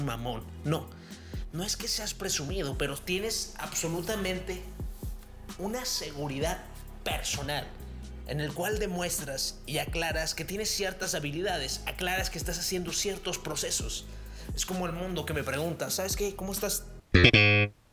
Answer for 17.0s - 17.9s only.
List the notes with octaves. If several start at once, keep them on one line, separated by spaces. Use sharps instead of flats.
F2
A#2
G#2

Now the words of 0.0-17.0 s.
un mamón. No, no es que seas presumido, pero tienes absolutamente una seguridad personal en el cual demuestras y aclaras que tienes ciertas habilidades, aclaras que estás haciendo ciertos procesos. Es como el mundo que me pregunta, ¿sabes qué? ¿Cómo estás?